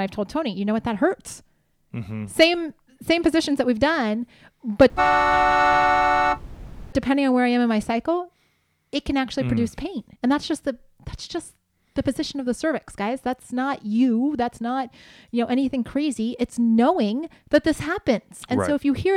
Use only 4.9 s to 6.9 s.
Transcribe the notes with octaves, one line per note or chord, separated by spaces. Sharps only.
D4 F#4 F#5 E6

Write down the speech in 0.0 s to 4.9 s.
I've told Tony, you know what, that hurts. Mm-hmm. Same same positions that we've done, but